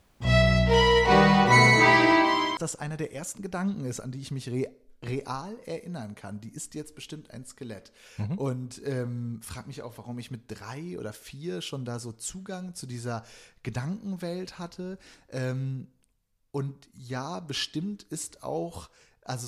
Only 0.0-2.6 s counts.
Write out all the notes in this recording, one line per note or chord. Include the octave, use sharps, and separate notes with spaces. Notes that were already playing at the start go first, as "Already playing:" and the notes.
B1 E5
A#4 B5
D#3 G3 F#4 B4
B2 A3 B5 B6 C#7
D#4 E4 G4
C6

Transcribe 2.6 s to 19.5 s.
das einer der ersten Gedanken ist, an die ich mich re real erinnern kann. Die ist jetzt bestimmt ein Skelett. Und ähm, frag mich auch, warum ich mit drei oder vier schon da so Zugang zu dieser Gedankenwelt hatte. Ähm, und ja, bestimmt ist auch, also